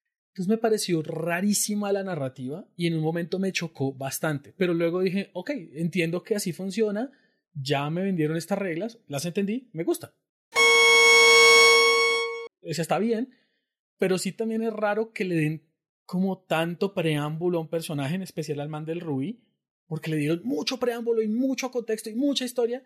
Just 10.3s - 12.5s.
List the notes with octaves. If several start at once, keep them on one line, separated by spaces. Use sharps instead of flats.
A#4 C#6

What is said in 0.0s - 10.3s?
Entonces me pareció rarísima la narrativa y en un momento me chocó bastante. Pero luego dije, ok, entiendo que así funciona, ya me vendieron estas reglas, las entendí, me gusta.